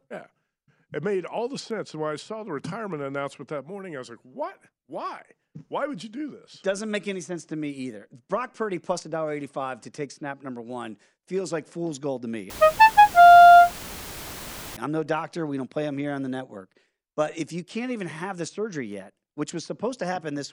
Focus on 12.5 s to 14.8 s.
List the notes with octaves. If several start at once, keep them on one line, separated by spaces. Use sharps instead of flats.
D#5
A5
G#5
F5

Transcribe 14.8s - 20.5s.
I'm no doctor. We don't play him here on the network. But if you can't even have the surgery yet, which was supposed to happen this